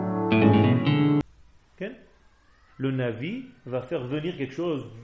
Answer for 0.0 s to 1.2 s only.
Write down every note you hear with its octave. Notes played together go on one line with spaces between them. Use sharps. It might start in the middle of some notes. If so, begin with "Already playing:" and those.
Already playing: A2 F#3 A3 D4
A2
G#2 E3 G#3 C#4 G#4
A2
B2
D3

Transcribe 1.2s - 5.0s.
Ok? Le Navi va faire venir quelque chose